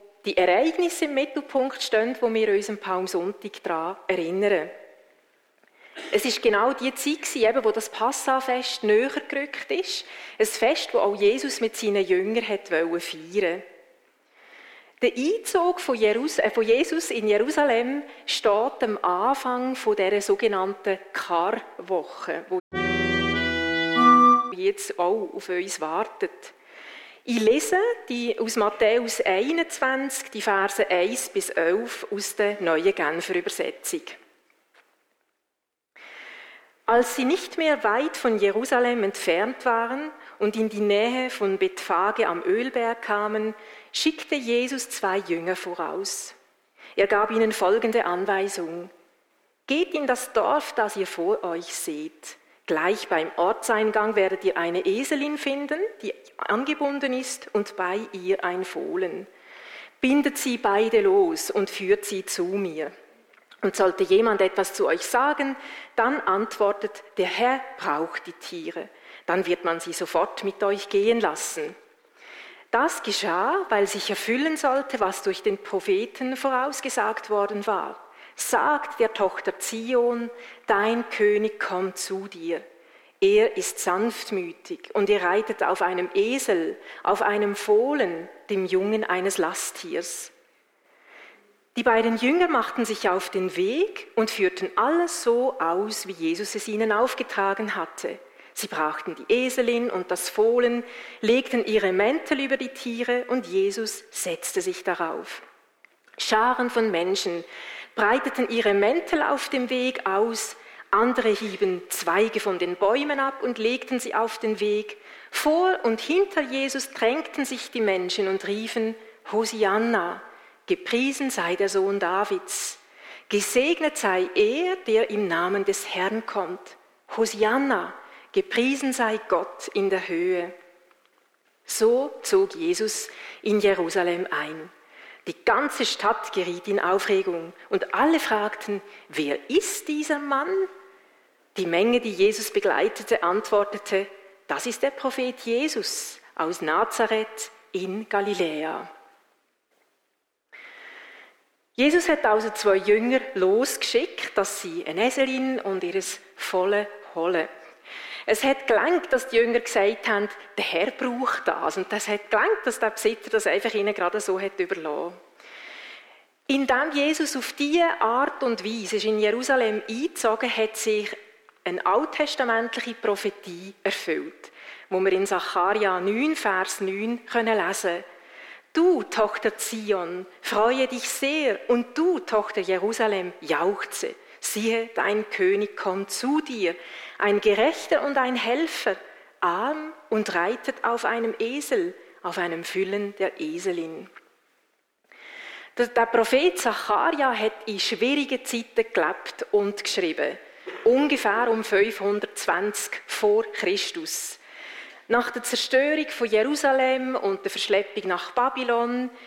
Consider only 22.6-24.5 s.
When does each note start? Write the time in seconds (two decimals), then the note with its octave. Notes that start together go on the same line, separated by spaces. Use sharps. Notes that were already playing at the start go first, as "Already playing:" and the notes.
22.74 E2 F#3 G4
23.35 E3 B4
23.96 B3 D6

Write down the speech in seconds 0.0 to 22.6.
die Ereignisse im Mittelpunkt stehen, wo wir uns am Palmsonntag daran erinnern. Es ist genau die Zeit, eben, wo das Passafest näher gerückt ist. Ein Fest, wo auch Jesus mit seinen Jüngern hat feiern wollte. Der Einzug äh, von, Jesus in Jerusalem steht am Anfang von der sogenannten Karwoche, wo